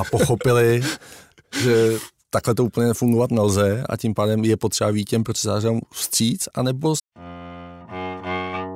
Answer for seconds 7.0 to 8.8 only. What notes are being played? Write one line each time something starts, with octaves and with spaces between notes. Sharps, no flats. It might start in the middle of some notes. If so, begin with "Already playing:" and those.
F2
F#2
F#2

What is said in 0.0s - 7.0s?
pochopili, že takhle to úplně fungovat nelze a tím pádem je potřeba vít těm procesářům vstříc, anebo